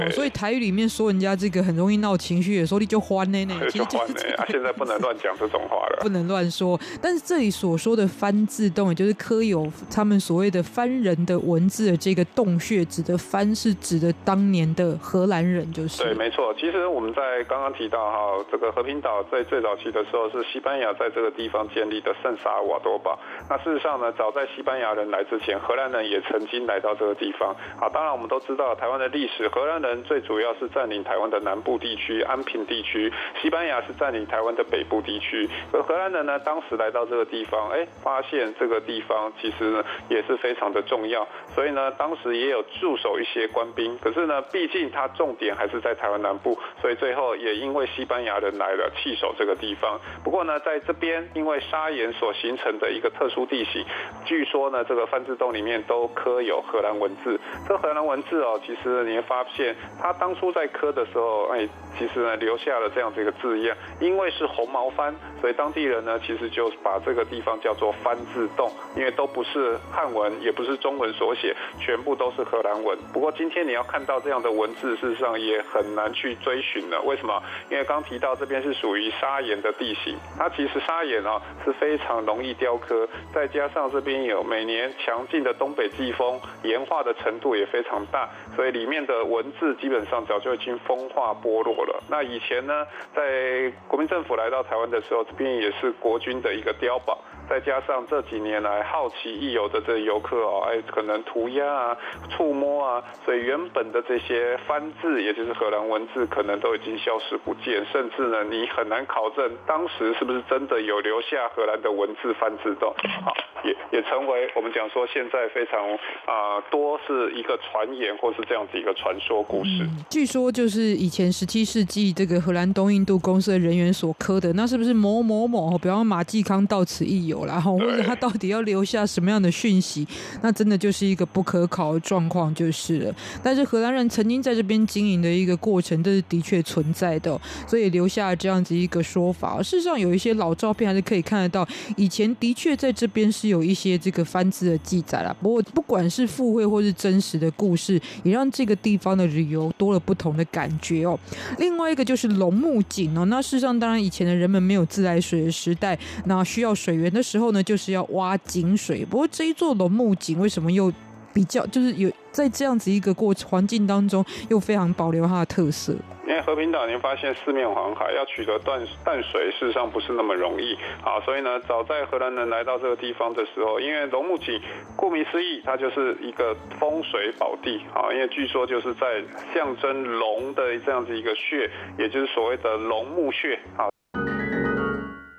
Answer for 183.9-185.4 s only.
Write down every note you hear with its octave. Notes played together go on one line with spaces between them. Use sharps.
C#2 C#3 F#3 A#3 D#6 F#6
F#6 A#6
G#6 B6
C#2 C#3 F#3 A#3 F#6 A#6
D#6 F#6
C#6 F6